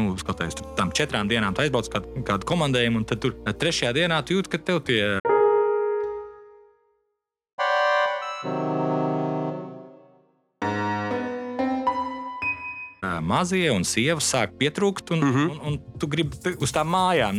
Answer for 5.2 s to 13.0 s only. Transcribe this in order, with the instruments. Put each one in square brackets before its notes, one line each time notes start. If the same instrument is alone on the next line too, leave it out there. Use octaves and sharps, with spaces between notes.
[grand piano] G#4 A#4
[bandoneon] C#5 D5 F#5 G5 B5 C6
E6
C3 D#3 F#3
[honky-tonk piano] G#2
B3
C4
B5
D#7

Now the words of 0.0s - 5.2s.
nu, skatoties tur tam četrām dienām, tu aizbrauc kādu, kādu komandējumu, un tad tur trešajā dienā tu jūti, ka tev tie